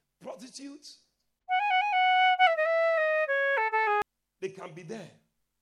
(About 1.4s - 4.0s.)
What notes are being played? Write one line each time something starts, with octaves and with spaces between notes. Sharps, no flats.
F#5
G#5
F#5
G#5
F#5
F#5
E5
D#5
E5
D#5
C#5
A4
A4
G#4